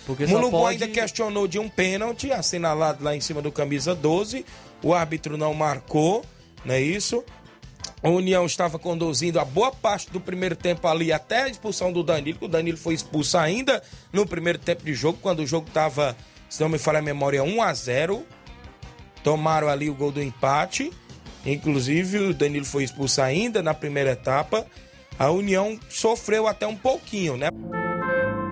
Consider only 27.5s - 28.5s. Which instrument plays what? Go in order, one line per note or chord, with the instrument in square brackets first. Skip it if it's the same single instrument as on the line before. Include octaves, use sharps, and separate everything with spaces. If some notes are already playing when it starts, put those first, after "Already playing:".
Already playing: [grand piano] A1
F3
[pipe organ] A4
[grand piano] F3
[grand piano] G2 [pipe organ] C5
[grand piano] A1